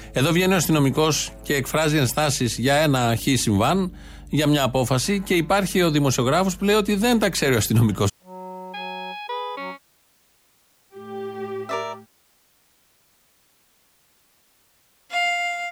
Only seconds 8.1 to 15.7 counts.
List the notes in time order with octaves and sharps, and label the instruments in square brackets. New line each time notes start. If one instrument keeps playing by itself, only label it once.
[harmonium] F#3
[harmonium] F#3 [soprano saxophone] G#5
[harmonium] G#4 [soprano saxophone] B4
[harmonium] F#3 [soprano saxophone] C#4
[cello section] A2 G4
[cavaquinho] A#4 D5 E5
[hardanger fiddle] F5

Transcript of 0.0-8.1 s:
Εδώ βγαίνει ο αστυνομικός και εκφράζει ενστάσεις για ένα χ συμβάν, για μια απόφαση και υπάρχει ο δημοσιογράφος που λέει ότι δεν τα ξέρει ο αστυνομικός